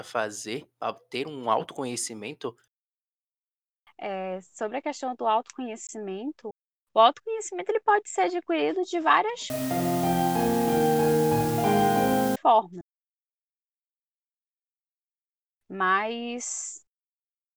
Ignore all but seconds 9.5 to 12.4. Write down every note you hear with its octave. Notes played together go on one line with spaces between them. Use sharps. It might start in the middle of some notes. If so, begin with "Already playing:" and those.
Already playing: C3 D#5
F3 F5
F3 G5
A#3 G#5
D#3 G5
D#3 G#5
A#2 G#5
F5
G#3 G5
C4 G5